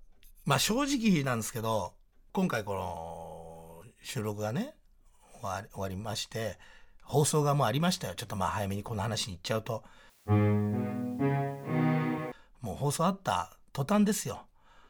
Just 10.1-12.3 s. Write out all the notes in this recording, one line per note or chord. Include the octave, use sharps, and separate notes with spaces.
G#2
B2
C#3
B2 D#3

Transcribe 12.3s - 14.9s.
もう放送あった途端ですよ。